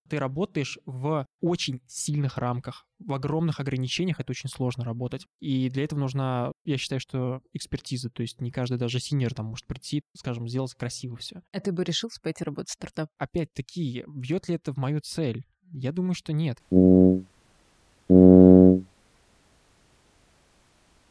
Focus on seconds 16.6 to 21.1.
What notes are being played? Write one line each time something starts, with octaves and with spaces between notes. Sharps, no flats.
F#2
F#2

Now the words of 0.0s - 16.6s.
Ты работаешь в очень сильных рамках в огромных ограничениях это очень сложно работать. И для этого нужна, я считаю, что экспертиза. То есть не каждый даже senior там может прийти, скажем, сделать красиво все. А ты бы решил пойти работать в стартап? Опять-таки, бьет ли это в мою цель? Я думаю, что нет.